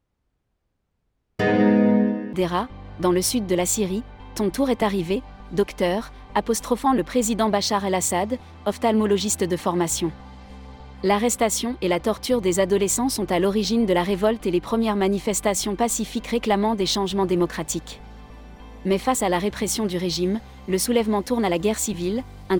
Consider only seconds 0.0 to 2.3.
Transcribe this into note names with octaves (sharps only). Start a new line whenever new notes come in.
G#3 B3 D#4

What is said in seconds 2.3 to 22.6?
Dera, dans le sud de la Syrie. Ton tour est arrivé, docteur, apostrophant le président Bachar el-Assad, ophtalmologiste de formation. L'arrestation et la torture des adolescents sont à l'origine de la révolte et les premières manifestations pacifiques réclamant des changements démocratiques. Mais face à la répression du régime, le soulèvement tourne à la guerre civile, un